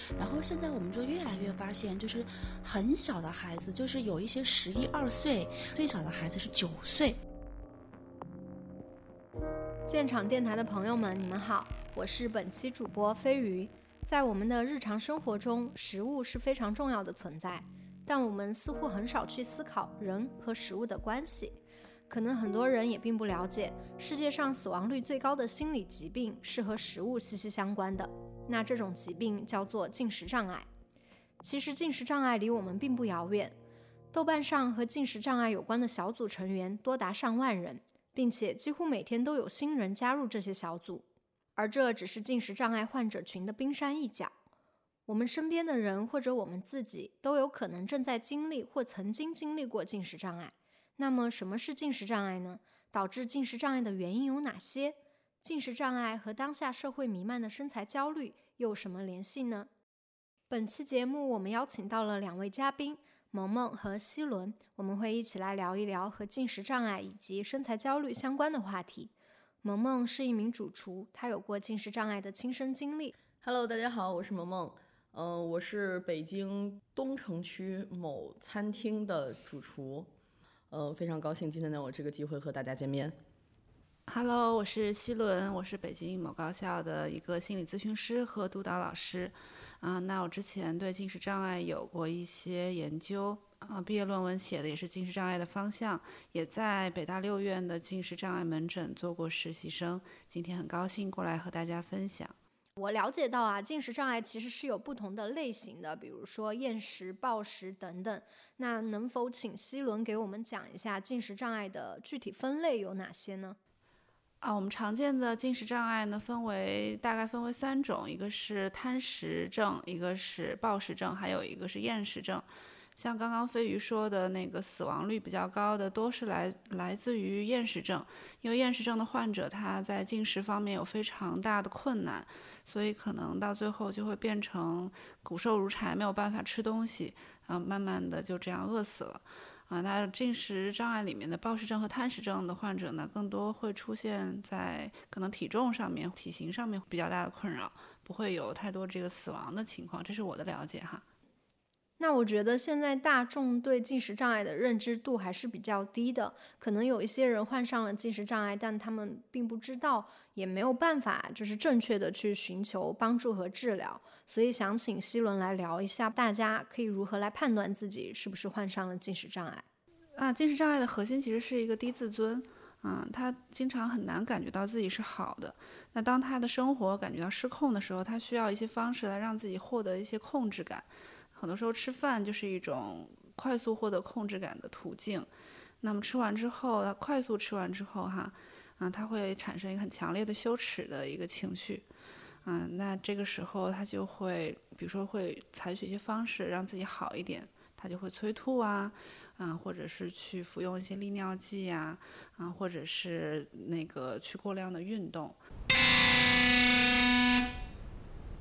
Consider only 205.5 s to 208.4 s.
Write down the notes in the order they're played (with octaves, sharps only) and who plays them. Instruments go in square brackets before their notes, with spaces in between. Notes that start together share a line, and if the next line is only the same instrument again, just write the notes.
[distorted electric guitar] B3 C5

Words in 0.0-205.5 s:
然后现在我们就越来越发现，就是很小的孩子，就是有一些十一二岁，最小的孩子是九岁。现场电台的朋友们，你们好。我是本期主播飞鱼。在我们的日常生活中，食物是非常重要的存在，但我们似乎很少去思考人和食物的关系。可能很多人也并不了解，世界上死亡率最高的心理疾病是和食物息息相关的。那这种疾病叫做进食障碍。其实进食障碍离我们并不遥远。豆瓣上和进食障碍有关的小组成员多达上万人，并且几乎每天都有新人加入这些小组。而这只是进食障碍患者群的冰山一角，我们身边的人或者我们自己都有可能正在经历或曾经经历过进食障碍。那么，什么是进食障碍呢？导致进食障碍的原因有哪些？进食障碍和当下社会弥漫的身材焦虑又有什么联系呢？本期节目我们邀请到了两位嘉宾，萌萌和希伦，我们会一起来聊一聊和进食障碍以及身材焦虑相关的话题。萌萌是一名主厨，她有过进食障碍的亲身经历。Hello，大家好，我是萌萌。嗯，我是北京东城区某餐厅的主厨。嗯，非常高兴今天能有这个机会和大家见面。Hello，我是西伦，我是北京某高校的一个心理咨询师和督导老师。啊，那我之前对进食障碍有过一些研究。啊，毕业论文写的也是进食障碍的方向，也在北大六院的进食障碍门诊做过实习生。今天很高兴过来和大家分享。我了解到啊，进食障碍其实是有不同的类型的，比如说厌食、暴食等等。那能否请西伦给我们讲一下进食障碍的具体分类有哪些呢？啊，我们常见的进食障碍呢，分为大概分为三种，一个是贪食症，一个是暴食症，还有一个是厌食症。像刚刚飞鱼说的那个死亡率比较高的，多是来来自于厌食症，因为厌食症的患者他在进食方面有非常大的困难，所以可能到最后就会变成骨瘦如柴，没有办法吃东西，啊，慢慢的就这样饿死了。啊，那进食障碍里面的暴食症和贪食症的患者呢，更多会出现在可能体重上面、体型上面比较大的困扰，不会有太多这个死亡的情况，这是我的了解哈。那我觉得现在大众对进食障碍的认知度还是比较低的，可能有一些人患上了进食障碍，但他们并不知道，也没有办法就是正确的去寻求帮助和治疗。所以想请希伦来聊一下，大家可以如何来判断自己是不是患上了进食障碍？啊，进食障碍的核心其实是一个低自尊，嗯，他经常很难感觉到自己是好的。那当他的生活感觉到失控的时候，他需要一些方式来让自己获得一些控制感。很多时候吃饭就是一种快速获得控制感的途径，那么吃完之后，他快速吃完之后，哈，啊，他会产生一个很强烈的羞耻的一个情绪，啊，那这个时候他就会，比如说会采取一些方式让自己好一点，他就会催吐啊，啊，或者是去服用一些利尿剂呀，啊，或者是那个去过量的运动。